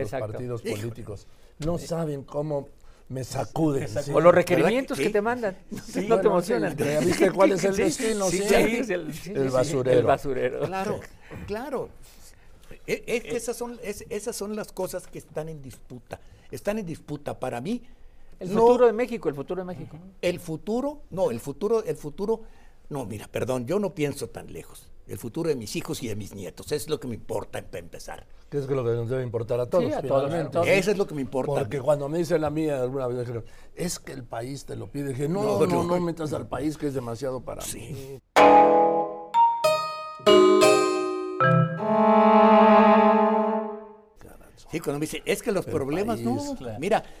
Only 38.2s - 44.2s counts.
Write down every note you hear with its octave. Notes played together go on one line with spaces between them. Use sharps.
D3 E3 G#3
A#5
D#5
G#3 D#4 F#4
C5 D#5 G5
C3 E3
G#3 A3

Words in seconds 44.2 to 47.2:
Carazo. Sí, cuando me dicen, es que los el problemas, país, no. Claro. Mira,